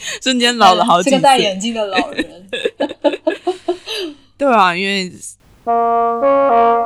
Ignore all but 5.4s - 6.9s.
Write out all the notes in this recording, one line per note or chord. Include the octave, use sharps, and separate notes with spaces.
A#3
C#4
A#3